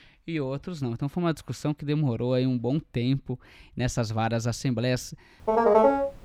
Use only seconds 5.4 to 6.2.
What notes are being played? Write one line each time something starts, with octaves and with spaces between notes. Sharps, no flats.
A3
A#3
G#3
A3
C#4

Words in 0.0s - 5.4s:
e outros não. Então foi uma discussão que demorou aí um bom tempo nessas várias assembleias